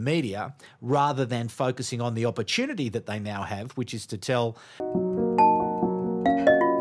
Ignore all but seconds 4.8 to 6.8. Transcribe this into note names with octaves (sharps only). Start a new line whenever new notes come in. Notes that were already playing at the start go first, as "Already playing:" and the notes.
Already playing: D#4 F#4
F#3
A#3
D#4 A5
F#4
F#3
A#3
C#4 F5
F#4 D#5
F4